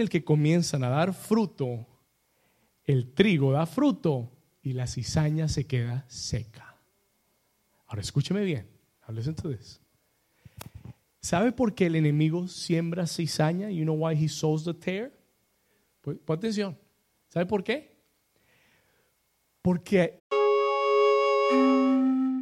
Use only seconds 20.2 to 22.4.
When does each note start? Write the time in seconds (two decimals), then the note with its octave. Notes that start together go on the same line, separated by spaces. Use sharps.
20.32 G#4 C#5
21.50 C4